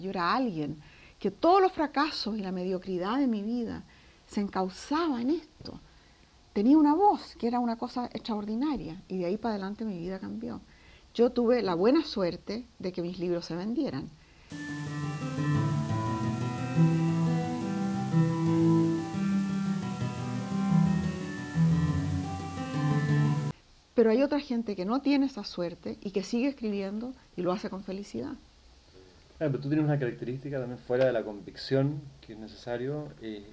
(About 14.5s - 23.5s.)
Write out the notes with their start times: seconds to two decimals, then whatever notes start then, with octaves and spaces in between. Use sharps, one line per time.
14.52 D4
14.69 D3
14.86 D3
15.03 G4
15.21 C4
15.37 D3
15.55 A2
15.71 A2
15.89 A2
16.06 B2
16.23 B2
16.41 B2
16.58 C4
16.75 E3
16.92 G4
17.08 A2
17.26 B3
17.42 A2
17.61 G3
17.77 C3
17.94 C3
18.11 E3
18.28 E3
18.46 A2
18.64 A3
18.80 D4
18.98 G4
19.14 G3
19.32 D4
19.49 G3
19.66 F#3
19.82 B2
20.01 B2
20.18 G3
20.35 C4
20.51 G3
20.68 E2
20.86 F#3
21.03 F#3
21.21 D4
21.37 B2
21.54 E2
21.71 D3
21.88 F#2
22.05 F#2
22.23 G4
22.39 G4
22.57 C4
22.74 D3
22.91 A3
23.08 D3
23.25 B2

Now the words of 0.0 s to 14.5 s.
yo era alguien, que todos los fracasos y la mediocridad de mi vida se encauzaba en esto. Tenía una voz que era una cosa extraordinaria y de ahí para adelante mi vida cambió. Yo tuve la buena suerte de que mis libros se vendieran,